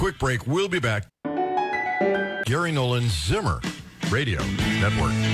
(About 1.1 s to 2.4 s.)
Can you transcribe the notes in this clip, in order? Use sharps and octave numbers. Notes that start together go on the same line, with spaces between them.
D3
F#4
G#5
B6
F#5
G3
G6